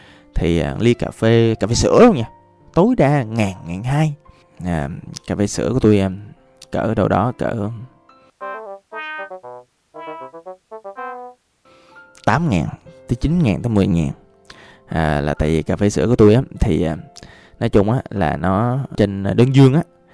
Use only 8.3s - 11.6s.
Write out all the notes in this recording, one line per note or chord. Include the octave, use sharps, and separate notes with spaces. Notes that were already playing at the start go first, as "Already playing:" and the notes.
G3 C4
A3
G3
A3 D#4
G3
F#3
B2
D#3 E4
D#3
C3
E3
F#3
A3
G3
B3 C4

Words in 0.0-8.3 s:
Thì à, ly cà phê cà phê sữa luôn nha tối đa ngàn ngàn hai. À, cà phê sữa của tôi cỡ đâu đó cỡ